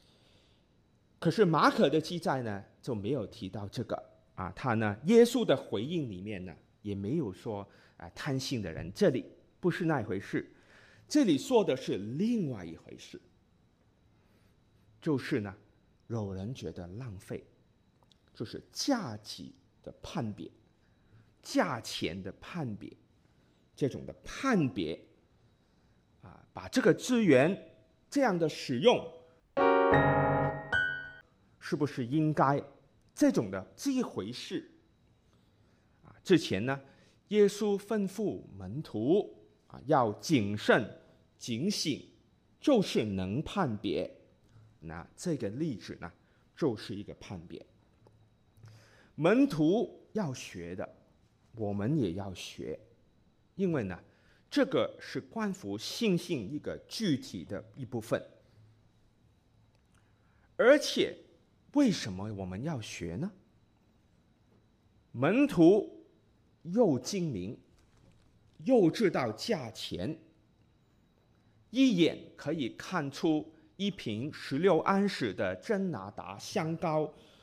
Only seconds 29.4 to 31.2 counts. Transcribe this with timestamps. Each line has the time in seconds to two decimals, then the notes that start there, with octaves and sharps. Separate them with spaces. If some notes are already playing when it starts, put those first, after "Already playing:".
29.57 C#4 F#4 G4 A#4
29.91 G1 C#3 A#6
30.73 F#6 G6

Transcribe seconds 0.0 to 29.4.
可是马可的记载呢就没有提到这个啊。他呢，耶稣的回应里面呢也没有说啊贪心的人，这里不是那回事，这里说的是另外一回事，就是呢，有人觉得浪费，就是价值。的判别，价钱的判别，这种的判别，啊，把这个资源这样的使用，